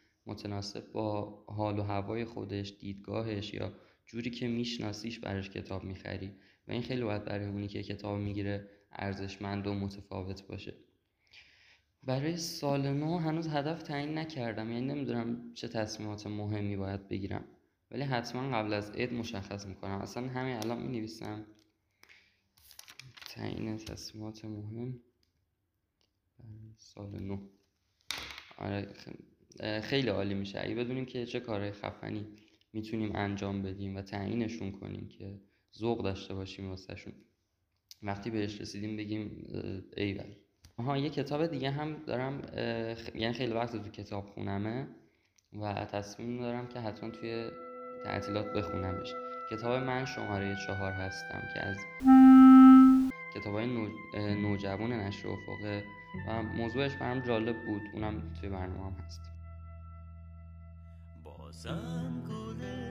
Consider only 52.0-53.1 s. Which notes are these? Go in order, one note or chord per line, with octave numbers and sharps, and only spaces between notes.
C4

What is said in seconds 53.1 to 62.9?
کتاب های نو... نوجوان نشر افقه و موضوعش برام جالب بود. اونم توی برنامه هم هست. بازم گل